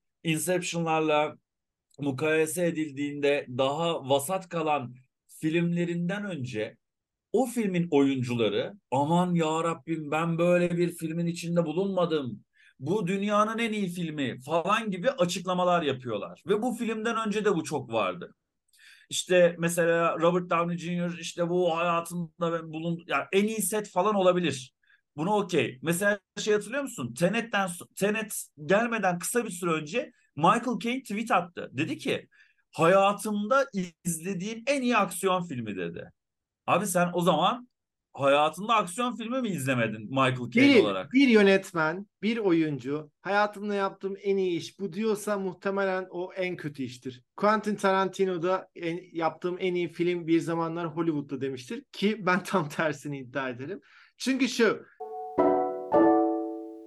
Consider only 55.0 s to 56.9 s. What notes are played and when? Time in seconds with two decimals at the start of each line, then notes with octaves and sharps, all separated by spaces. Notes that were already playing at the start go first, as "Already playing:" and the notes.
Already playing: A4 F#5
55.38 D4 F#4 B4 E5 B5
55.92 E4 A4 D5 F#5 A5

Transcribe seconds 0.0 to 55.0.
Inception'larla mukayese edildiğinde daha vasat kalan filmlerinden önce o filmin oyuncuları aman ya Rabbim ben böyle bir filmin içinde bulunmadım. Bu dünyanın en iyi filmi falan gibi açıklamalar yapıyorlar. Ve bu filmden önce de bu çok vardı. İşte mesela Robert Downey Jr. işte bu hayatında bulun yani en iyi set falan olabilir. Bunu okey. Mesela şey hatırlıyor musun? Tenet'ten Tenet gelmeden kısa bir süre önce Michael Caine tweet attı. Dedi ki hayatımda izlediğim en iyi aksiyon filmi dedi. Abi sen o zaman hayatında aksiyon filmi mi izlemedin Michael Caine olarak? bir yönetmen, bir oyuncu hayatımda yaptığım en iyi iş bu diyorsa muhtemelen o en kötü iştir. Quentin Tarantino da en, yaptığım en iyi film bir zamanlar Hollywood'da demiştir ki ben tam tersini iddia ederim. Çünkü şu